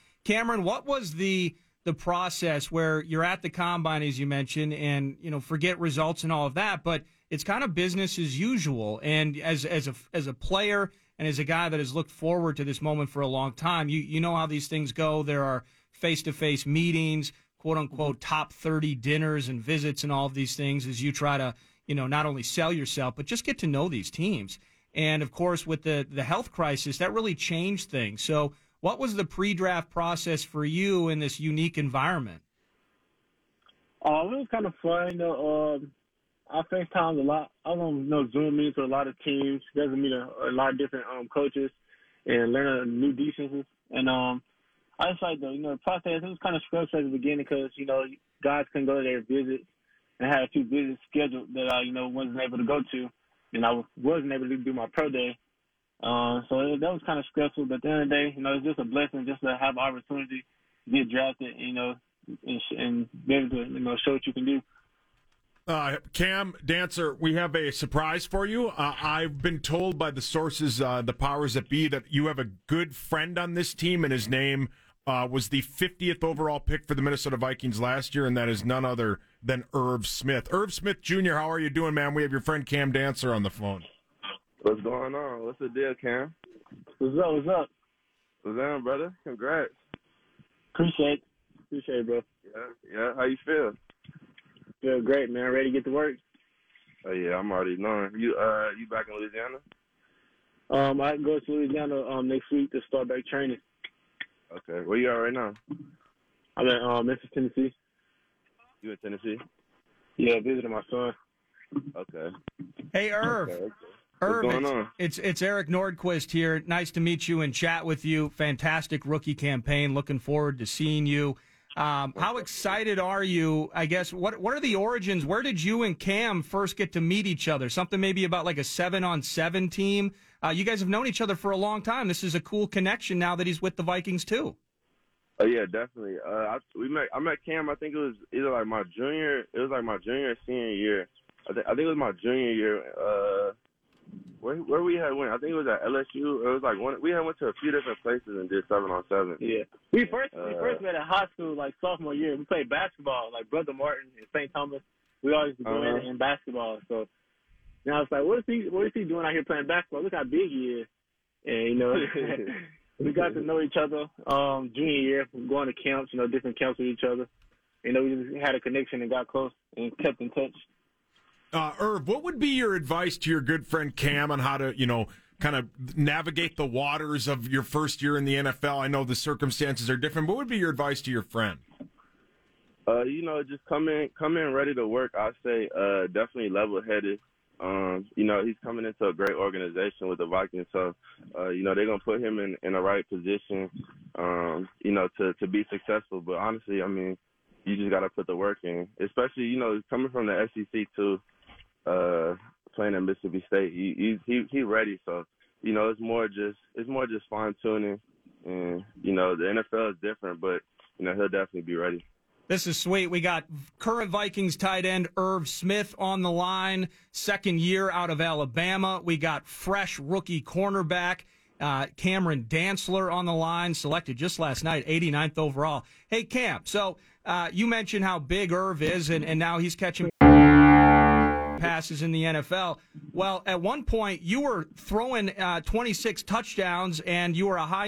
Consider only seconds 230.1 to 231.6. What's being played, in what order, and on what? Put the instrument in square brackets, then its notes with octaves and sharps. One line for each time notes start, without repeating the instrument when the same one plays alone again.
[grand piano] D2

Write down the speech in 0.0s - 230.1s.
Cameron, what was the the process where you're at the combine, as you mentioned, and you know forget results and all of that, but it's kind of business as usual. And as as a as a player and as a guy that has looked forward to this moment for a long time, you you know how these things go. There are face to face meetings, quote unquote top 30 dinners and visits and all of these things as you try to, you know, not only sell yourself, but just get to know these teams. And of course, with the, the health crisis, that really changed things. So what was the pre-draft process for you in this unique environment? Uh, it was kind of fun. Um, I FaceTimed a lot. I was on you know, Zoom meetings with a lot of teams, to meet a, a lot of different um, coaches and learn uh, new defenses. And um, I just like the you know the process. It was kind of stressful at the beginning because you know guys couldn't go to their visits and I had a few visits scheduled that I you know wasn't able to go to, and I wasn't able to do my pro day. Uh, so it, that was kind of stressful. But at the end of the day, you know, it's just a blessing just to have opportunity to get drafted. You know, and, and be able to you know show what you can do. Uh, Cam Dantzler, we have a surprise for you. Uh, I've been told by the sources, uh, the powers that be, that you have a good friend on this team, and his name uh, was the 50th overall pick for the Minnesota Vikings last year, and that is none other than Irv Smith. Irv Smith Jr., how are you doing, man? We have your friend Cam Dantzler on the phone. What's going on? What's the deal, Cam? What's up? What's up? What's up, brother? Congrats. Appreciate, it. appreciate, it, bro. Yeah, yeah. How you feel? Feel great, man. Ready to get to work. Oh yeah, I'm already knowing. You uh, you back in Louisiana? Um, I go to Louisiana um next week to start back training. Okay. Where you at right now? I'm at um, Memphis, Tennessee. You in Tennessee? Yeah, visiting my son. Okay. Hey, Irv. Okay, okay. Irv, What's going it's, on? it's it's Eric Nordquist here. Nice to meet you and chat with you. Fantastic rookie campaign. Looking forward to seeing you. Um, how excited are you? I guess what what are the origins? Where did you and Cam first get to meet each other? Something maybe about like a seven on seven team. Uh, you guys have known each other for a long time. This is a cool connection now that he's with the Vikings too. Oh yeah, definitely. Uh, I, we met. I met Cam. I think it was either like my junior. It was like my junior or senior year. I, th- I think it was my junior year. Uh, where where we had went. I think it was at LSU. It was like one. We had went to a few different places and did seven on seven. Yeah. We first we Uh, first met at high school, like sophomore year. We played basketball, like Brother Martin and St. Thomas. We always go Uh-huh. in in basketball. So now it's like, what is he? What is he doing out here playing basketball? Look how big he is. And you know, we got to know each other. Um, junior year, going to camps, you know, different camps with each other. You know, we just had a connection and got close and kept in touch. Uh, Irv, what would be your advice to your good friend Cam on how to, you know, kind of navigate the waters of your first year in the NFL? I know the circumstances are different. But What would be your advice to your friend? Uh, you know, just come in, come in ready to work. I say, uh, definitely level headed. Um, you know, he's coming into a great organization with the Vikings, so uh, you know they're gonna put him in in the right position, um, you know, to to be successful. But honestly, I mean, you just gotta put the work in. Especially, you know, coming from the SEC too, uh, playing at Mississippi State, he he he, ready. So, you know, it's more just it's more just fine tuning, and you know, the NFL is different, but you know, he'll definitely be ready. This is sweet. We got current Vikings tight end Irv Smith on the line, second year out of Alabama. We got fresh rookie cornerback uh, Cameron Dantzler on the line, selected just last night, 89th overall. Hey, Cam, so uh, you mentioned how big Irv is, and, and now he's catching